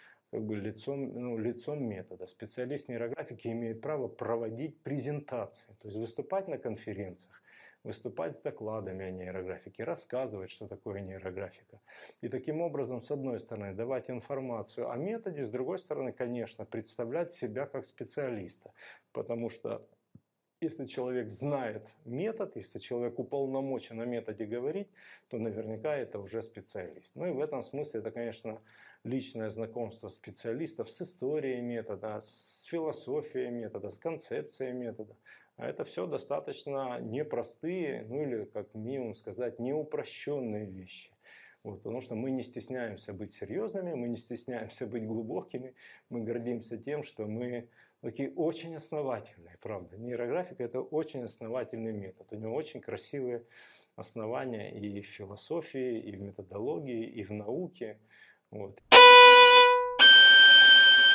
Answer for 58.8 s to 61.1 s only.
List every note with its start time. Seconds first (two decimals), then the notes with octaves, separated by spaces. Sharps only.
58.92 B4
60.00 G6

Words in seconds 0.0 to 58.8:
как бы лицом, ну, лицом метода. Специалист нейрографики имеет право проводить презентации, то есть выступать на конференциях, выступать с докладами о нейрографике, рассказывать, что такое нейрографика. И таким образом, с одной стороны, давать информацию о методе, с другой стороны, конечно, представлять себя как специалиста, потому что если человек знает метод, если человек уполномочен о методе говорить, то наверняка это уже специалист. Ну и в этом смысле это, конечно, личное знакомство специалистов с историей метода, с философией метода, с концепцией метода. А это все достаточно непростые, ну или как минимум сказать, неупрощенные вещи. Вот, потому что мы не стесняемся быть серьезными, мы не стесняемся быть глубокими, мы гордимся тем, что мы такие очень основательные, правда. Нейрографика– это очень основательный метод. У него очень красивые основания и в философии, и в методологии, и в науке. Вот.